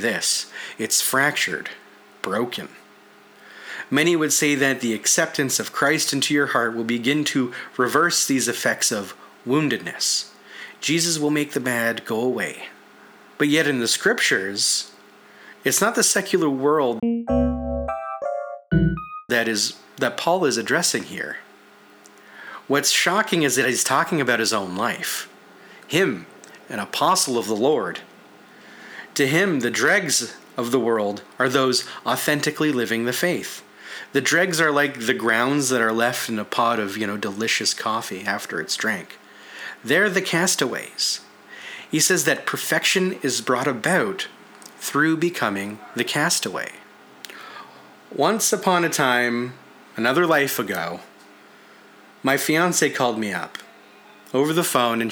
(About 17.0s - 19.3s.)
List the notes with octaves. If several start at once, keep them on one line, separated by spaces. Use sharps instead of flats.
A#3
C#2 B3 C#5 E5 G5
E5 G5 D6 E6
C#5 D5 F5
B1 D#3 E3 F#3 E4 F#6
D#6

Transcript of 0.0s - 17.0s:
this it's fractured, broken. Many would say that the acceptance of Christ into your heart will begin to reverse these effects of woundedness. Jesus will make the bad go away. But yet in the scriptures, it's not the secular world